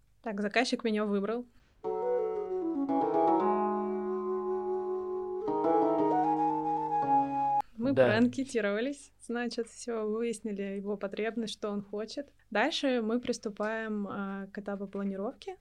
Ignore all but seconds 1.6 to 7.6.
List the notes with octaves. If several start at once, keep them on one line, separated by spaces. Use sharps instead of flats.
F#3 A4
B4
A4
G#4
F#4
E4
C#4
E3 C#4
D#3 A4
E3 G#4
F#3 E4
G#3 F#4
A4
D#3 D#4 G#4
E3 E4 B4
A4
D#3 D#4
D#3 D#4 G#4
F#5
G#5
G#5
A5
G#5
A5
G#5
C#3 C#4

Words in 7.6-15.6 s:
Мы Да. проанкетировались, значит, все выяснили его потребность, что он хочет. Дальше мы приступаем а, к этапу планировки.